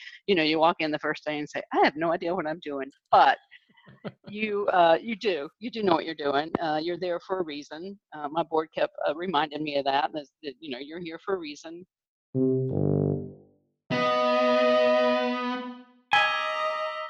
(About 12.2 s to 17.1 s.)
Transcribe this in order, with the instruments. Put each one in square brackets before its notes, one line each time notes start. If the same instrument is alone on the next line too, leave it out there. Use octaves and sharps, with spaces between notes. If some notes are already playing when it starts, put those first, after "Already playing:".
[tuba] C3
G1
[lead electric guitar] B3 [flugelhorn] D#5
[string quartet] D#5 A#5 D6 [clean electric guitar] G#5 [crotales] E6 B6 G7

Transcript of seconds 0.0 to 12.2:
you know, you walk in the first day and say, I have no idea what I'm doing, but you uh, you do you do know what you're doing. Uh, you're there for a reason. Uh, my board kept uh, reminding me of that, that. You know you're here for a reason.